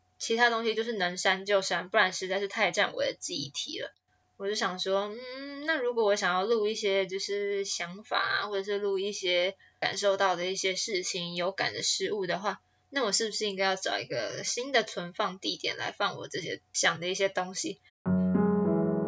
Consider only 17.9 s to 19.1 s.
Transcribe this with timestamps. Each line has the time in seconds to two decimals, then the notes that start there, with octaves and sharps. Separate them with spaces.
18.06 F#2
18.34 G#3
18.65 E3